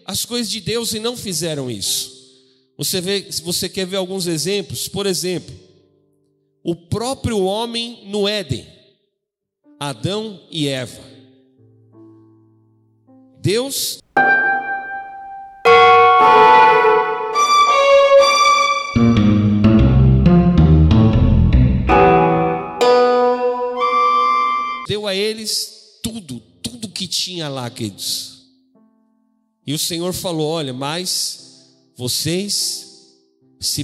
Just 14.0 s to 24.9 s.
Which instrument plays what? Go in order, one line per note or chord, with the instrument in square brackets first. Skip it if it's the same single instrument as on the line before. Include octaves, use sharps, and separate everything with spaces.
[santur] G5
[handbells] A#4 F#5 C#6
[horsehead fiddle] A4 B4
[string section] D6
C#5
D6
[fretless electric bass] A#2
G#2
A2
C2
F3
D#2
A2
E1
B1
[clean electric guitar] E3 F#3 B3 [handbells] E4 G4 B4 [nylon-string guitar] F#5 G#5
[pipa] B3
[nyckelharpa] C6 D6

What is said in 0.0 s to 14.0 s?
as coisas de Deus e não fizeram isso. Você vê, se você quer ver alguns exemplos, por exemplo, o próprio homem no Éden, Adão e Eva. Deus